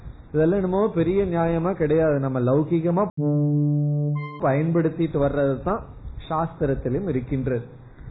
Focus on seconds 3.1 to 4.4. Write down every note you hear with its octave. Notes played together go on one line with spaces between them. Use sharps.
D3
C6